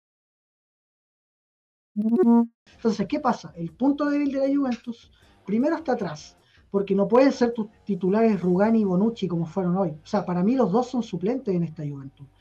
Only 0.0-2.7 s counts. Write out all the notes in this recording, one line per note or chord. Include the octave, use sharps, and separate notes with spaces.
G#3
A3
A#3
F#4
A#3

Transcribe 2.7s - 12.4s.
Entonces, ¿qué pasa? El punto débil de la Juventus, primero está atrás, porque no pueden ser tus titulares Rugani y Bonucci como fueron hoy. O sea, para mí los dos son suplentes en esta Juventus.